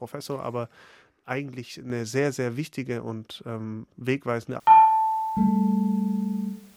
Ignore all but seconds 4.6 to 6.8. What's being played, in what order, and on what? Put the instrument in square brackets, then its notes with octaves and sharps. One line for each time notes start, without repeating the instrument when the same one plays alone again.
[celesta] A5
[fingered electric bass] G3 A3